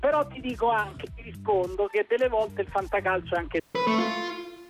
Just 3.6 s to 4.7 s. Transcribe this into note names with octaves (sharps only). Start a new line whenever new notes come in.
B4
A3
F4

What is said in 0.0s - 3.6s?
però ti dico anche, ti rispondo che delle volte il fantacalcio è anche